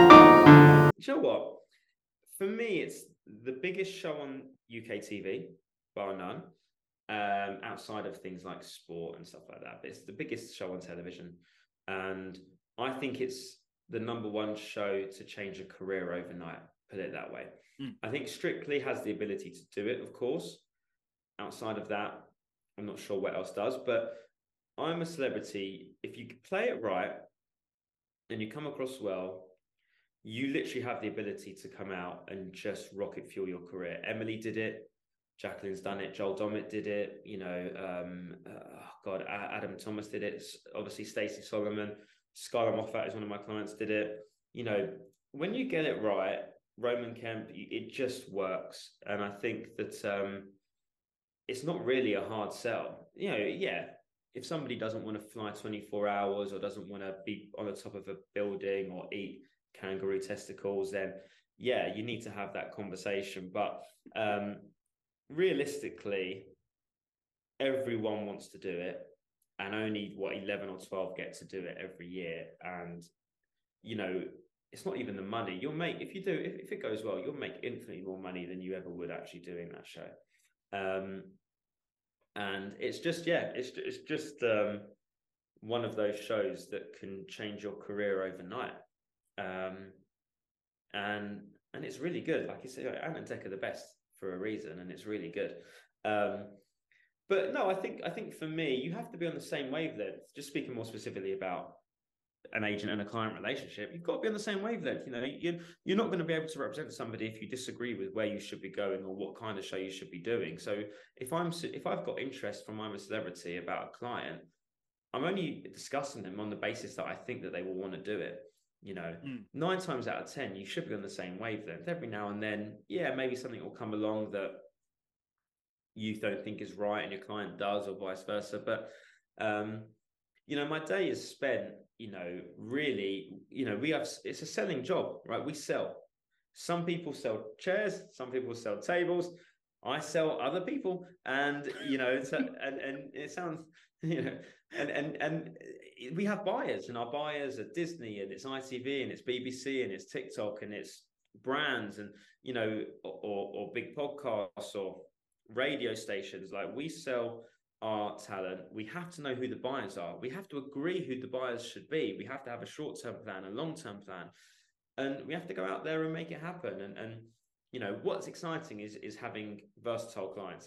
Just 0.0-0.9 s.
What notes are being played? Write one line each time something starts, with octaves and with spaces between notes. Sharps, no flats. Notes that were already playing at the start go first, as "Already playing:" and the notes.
Already playing: F3 A#5
D#4 D6
D3